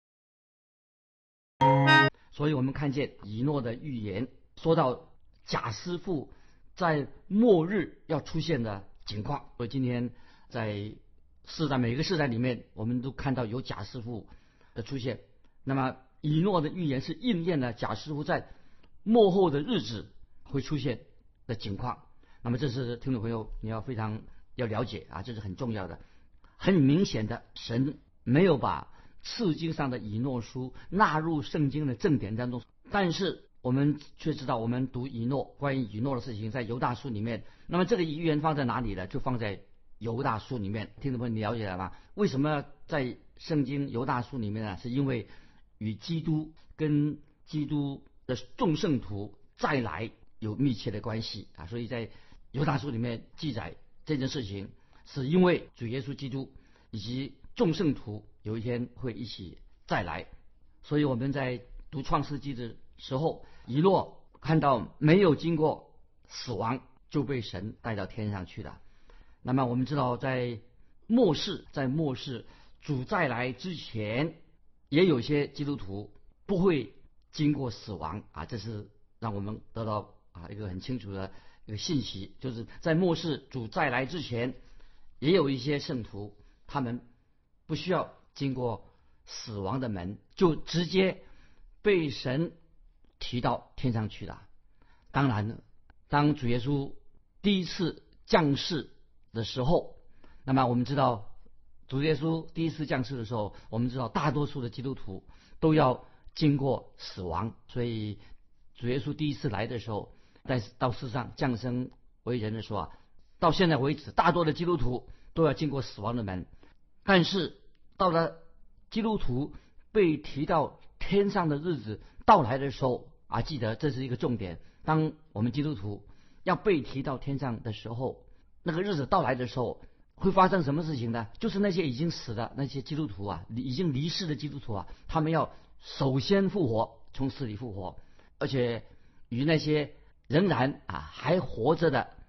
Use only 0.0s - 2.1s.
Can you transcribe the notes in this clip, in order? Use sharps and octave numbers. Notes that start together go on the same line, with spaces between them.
C#3 C5 A#5
D#4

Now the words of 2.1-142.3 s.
所以我们看见以诺的预言说到贾师傅在末日要出现的情况。所以今天在世代每个世代里面，我们都看到有贾师傅。的出现，那么以诺的预言是应验了贾师傅在末后的日子会出现的情况。那么这是听众朋友你要非常要了解啊，这是很重要的。很明显的，神没有把次经上的以诺书纳入圣经的正典当中，但是我们却知道，我们读以诺关于以诺的事情在犹大书里面。那么这个预言放在哪里呢？就放在犹大书里面。听众朋友，你了解了吗？为什么在？圣经犹大书里面呢，是因为与基督跟基督的众圣徒再来有密切的关系啊，所以在犹大书里面记载这件事情，是因为主耶稣基督以及众圣徒有一天会一起再来，所以我们在读创世纪的时候，一诺看到没有经过死亡就被神带到天上去了。那么我们知道在末世，在末世。主再来之前，也有些基督徒不会经过死亡啊，这是让我们得到啊一个很清楚的有信息，就是在末世主再来之前，也有一些圣徒他们不需要经过死亡的门，就直接被神提到天上去了。当然了，当主耶稣第一次降世的时候，那么我们知道，主耶稣第一次降世的时候，我们知道大多数的基督徒都要经过死亡，所以主耶稣第一次来的时候，在到世上降生为人的时候啊，到现在为止，大多的基督徒都要经过死亡的门。但是到了基督徒被提到天上的日子到来的时候啊，记得这是一个重点。当我们基督徒要被提到天上的时候，那个日子到来的时候，会发生什么事情呢？就是那些已经死的那些基督徒啊，已经离世的基督徒啊，他们要首先复活，从死里复活，而且与那些仍然啊还活着的